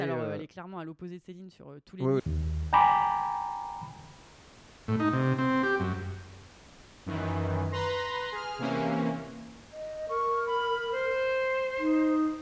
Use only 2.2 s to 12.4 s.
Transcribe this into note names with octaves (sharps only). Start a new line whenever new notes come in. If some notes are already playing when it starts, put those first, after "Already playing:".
D#2
G5 G#5 A#5 B5 D6
A2
D#4
C3
C4
G4
F#2
F#2 D#3 E3
B4 A#5 C6 A#6
G#4 F6
C3 E3 A#3 C#4
D#5
A#4 C#6
B5
C5
D#4